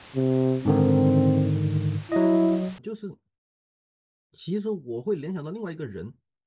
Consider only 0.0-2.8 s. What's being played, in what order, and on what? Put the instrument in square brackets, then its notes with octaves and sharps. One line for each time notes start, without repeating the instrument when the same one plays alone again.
[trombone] C3
[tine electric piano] G#2 D3 D#3 [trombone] C4
[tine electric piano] F#3 D#5 [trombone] E4